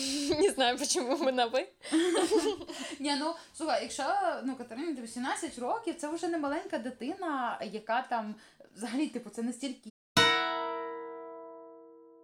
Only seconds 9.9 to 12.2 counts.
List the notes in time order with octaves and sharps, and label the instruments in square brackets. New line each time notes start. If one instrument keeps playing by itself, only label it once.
[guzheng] E4 A#4 F#5